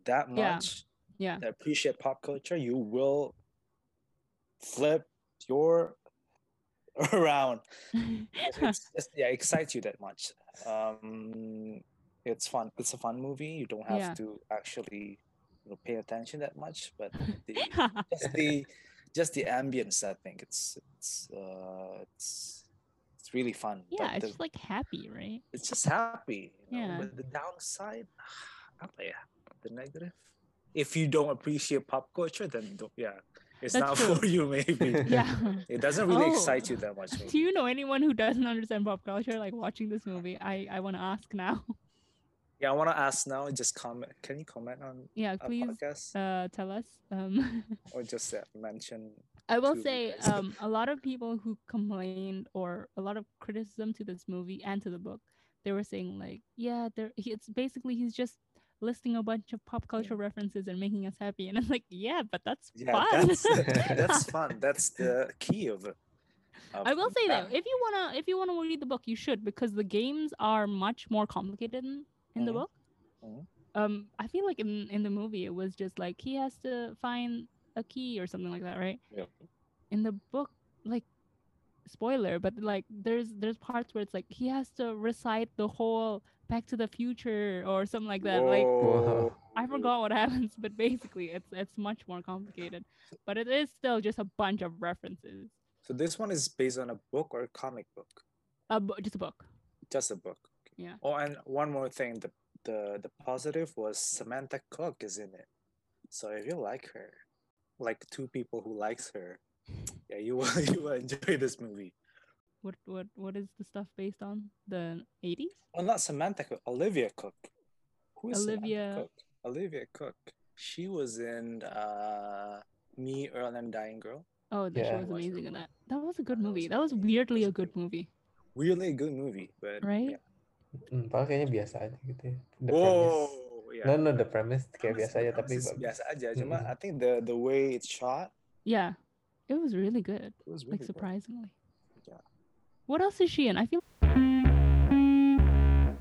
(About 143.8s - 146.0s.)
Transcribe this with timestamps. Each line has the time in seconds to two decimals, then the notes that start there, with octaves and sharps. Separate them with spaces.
144.03 D2
144.16 C4
144.45 C#2
144.91 C#4
145.38 C#2